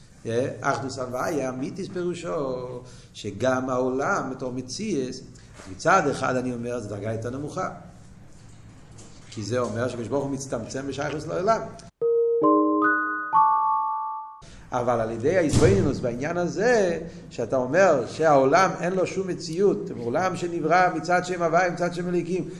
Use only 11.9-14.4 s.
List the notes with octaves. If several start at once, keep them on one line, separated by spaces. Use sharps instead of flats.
A#4
D#4 G#4 D5 C6
D#6 F#6
A5 C#6 D6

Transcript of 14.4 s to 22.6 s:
אבל על ידי ההזבנינוס בעניין הזה, שאתה אומר שהעולם אין לו שום מציאות, עולם שנברא מצד שם הוואי, מצד שם מליקים,